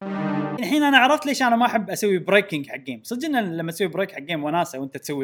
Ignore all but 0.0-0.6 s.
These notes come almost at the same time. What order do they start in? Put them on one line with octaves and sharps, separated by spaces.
G3 D#3 D#4 D4 D3